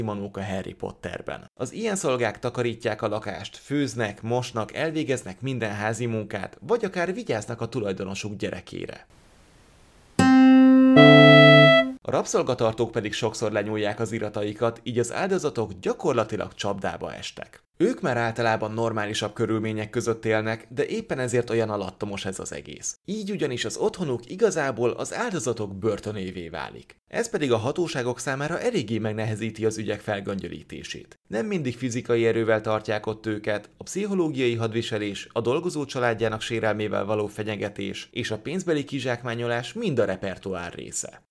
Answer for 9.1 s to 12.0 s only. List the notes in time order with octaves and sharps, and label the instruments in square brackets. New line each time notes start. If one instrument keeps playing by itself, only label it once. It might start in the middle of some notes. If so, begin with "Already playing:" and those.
[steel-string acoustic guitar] C4
[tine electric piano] D3 [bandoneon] E5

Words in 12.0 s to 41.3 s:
A rabszolgatartók pedig sokszor lenyúlják az irataikat, így az áldozatok gyakorlatilag csapdába estek. Ők már általában normálisabb körülmények között élnek, de éppen ezért olyan alattomos ez az egész. Így ugyanis az otthonuk igazából az áldozatok börtönévé válik. Ez pedig a hatóságok számára eléggé megnehezíti az ügyek felgöngyölítését. Nem mindig fizikai erővel tartják ott őket, a pszichológiai hadviselés, a dolgozó családjának sérelmével való fenyegetés és a pénzbeli kizsákmányolás mind a repertoár része.